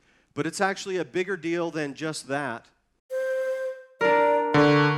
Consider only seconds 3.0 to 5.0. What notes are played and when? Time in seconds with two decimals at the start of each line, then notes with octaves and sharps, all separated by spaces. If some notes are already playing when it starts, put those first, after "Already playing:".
3.11 C5
4.01 D4 A#4 D5
4.54 D3 C#6